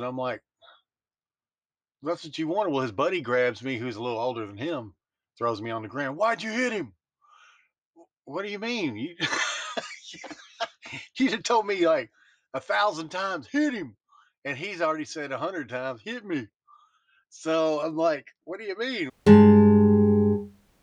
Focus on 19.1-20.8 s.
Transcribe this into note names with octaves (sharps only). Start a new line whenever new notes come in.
G2 G#3 A5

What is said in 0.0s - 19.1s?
And I'm like, that's what you wanted. Well, his buddy grabs me, who's a little older than him, throws me on the ground. Why'd you hit him? What do you mean? You, you'd have told me like a thousand times, hit him. And he's already said a hundred times, hit me. So I'm like, what do you mean?